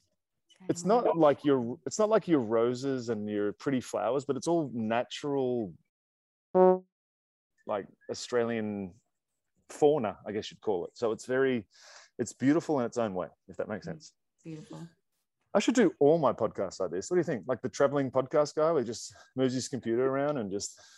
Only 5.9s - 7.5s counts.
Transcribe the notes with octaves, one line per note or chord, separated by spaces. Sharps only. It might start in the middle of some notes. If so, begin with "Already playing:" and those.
F#3